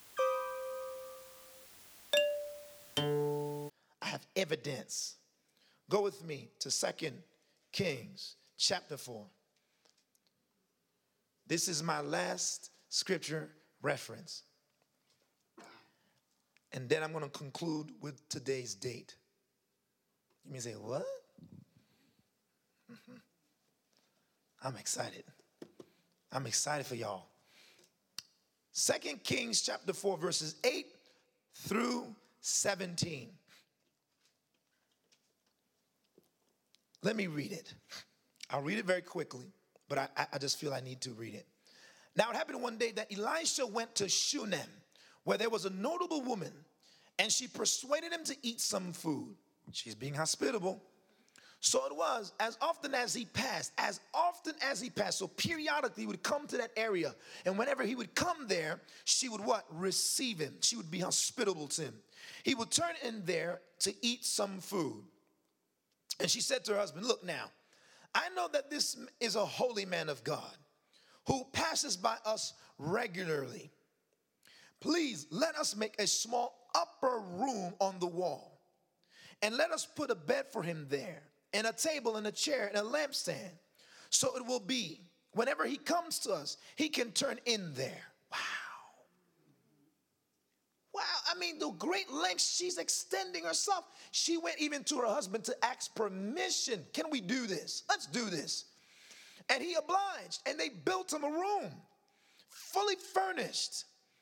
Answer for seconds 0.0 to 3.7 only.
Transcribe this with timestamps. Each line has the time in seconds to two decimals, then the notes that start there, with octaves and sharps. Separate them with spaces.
0.17 C5 B5 D6 D#6 G6
2.13 D5 F7
2.97 D3 G7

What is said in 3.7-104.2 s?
I have evidence. Go with me to Second Kings chapter 4. This is my last scripture reference. And then I'm going to conclude with today's date. You may say, What? Mm-hmm. I'm excited. I'm excited for y'all. Second Kings chapter 4, verses 8 through 17. Let me read it. I'll read it very quickly, but I, I just feel I need to read it. Now it happened one day that Elisha went to Shunem, where there was a notable woman, and she persuaded him to eat some food. She's being hospitable. So it was, as often as he passed, as often as he passed, so periodically he would come to that area. And whenever he would come there, she would what? Receive him. She would be hospitable to him. He would turn in there to eat some food. And she said to her husband, Look now, I know that this is a holy man of God who passes by us regularly. Please let us make a small upper room on the wall and let us put a bed for him there, and a table and a chair and a lampstand. So it will be whenever he comes to us, he can turn in there. Wow. Wow, I mean, the great lengths she's extending herself. She went even to her husband to ask permission. Can we do this? Let's do this. And he obliged, and they built him a room, fully furnished,